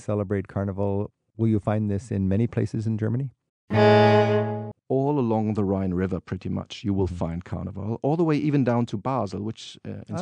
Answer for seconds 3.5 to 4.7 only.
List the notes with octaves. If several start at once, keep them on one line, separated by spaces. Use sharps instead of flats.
A2 G#3